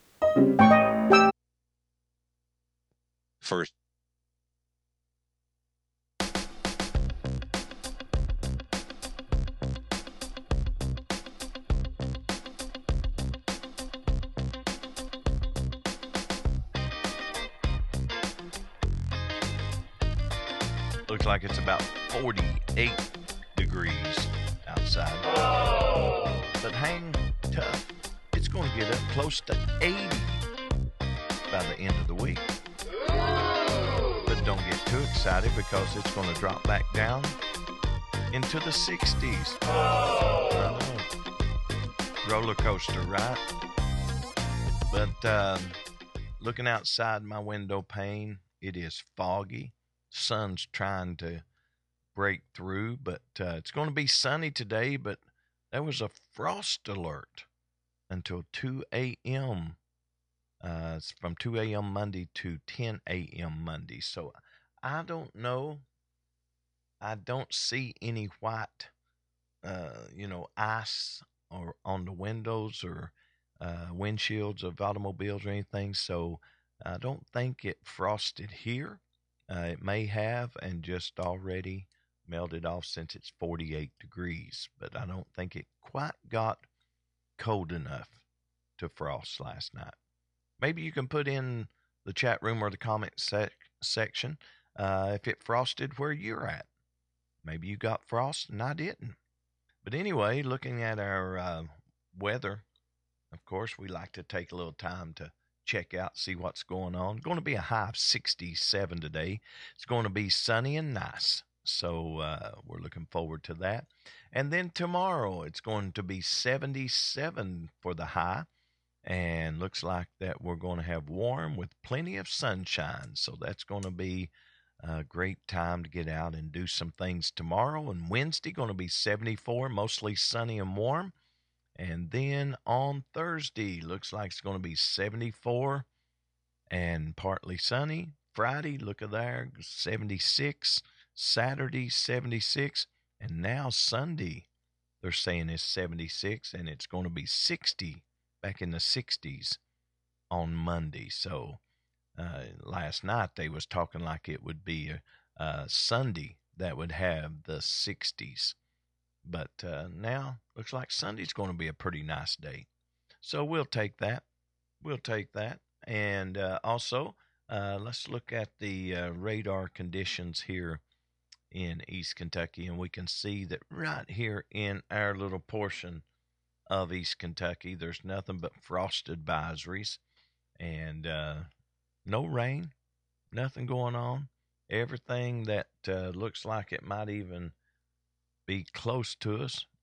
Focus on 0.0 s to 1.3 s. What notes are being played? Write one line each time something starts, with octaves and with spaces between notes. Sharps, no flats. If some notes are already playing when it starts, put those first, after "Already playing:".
D#5
C#3 G3 C4
A1 G5 C#6
D#5
G4 G5 E6